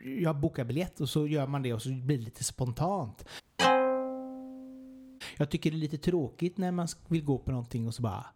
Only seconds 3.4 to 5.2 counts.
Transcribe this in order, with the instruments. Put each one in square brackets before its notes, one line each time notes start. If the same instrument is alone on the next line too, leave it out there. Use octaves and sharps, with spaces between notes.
[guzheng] C4 C5 D#5 G#5 B5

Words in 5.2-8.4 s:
Jag tycker det är lite tråkigt när man vill gå på någonting och så bara